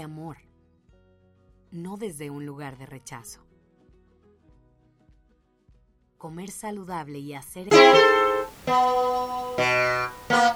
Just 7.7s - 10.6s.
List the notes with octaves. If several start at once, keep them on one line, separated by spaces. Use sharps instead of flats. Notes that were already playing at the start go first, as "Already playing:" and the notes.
C4 E4 G#4
A4 C5
B3
B2
A#3 B3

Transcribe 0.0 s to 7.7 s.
amor, no desde un lugar de rechazo. Comer saludable y hacer